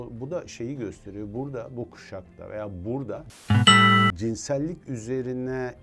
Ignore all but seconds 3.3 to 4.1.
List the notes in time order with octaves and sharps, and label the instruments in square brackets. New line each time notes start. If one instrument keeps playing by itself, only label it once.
[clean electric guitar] G#2 B2
[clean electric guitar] A2 G3 A3 [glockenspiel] E6 B6 F#7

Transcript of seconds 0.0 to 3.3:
Bu da şeyi gösteriyor. Burada bu kuşakta veya burada